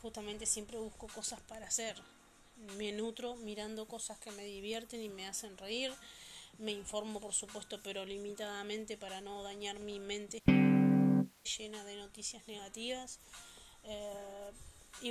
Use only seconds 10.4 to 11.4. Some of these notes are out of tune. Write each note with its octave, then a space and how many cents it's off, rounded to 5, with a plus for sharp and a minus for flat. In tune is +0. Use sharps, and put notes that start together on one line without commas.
D3 +0 G3 -35 C4 -25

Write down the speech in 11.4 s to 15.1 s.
llena de noticias negativas. Eh, y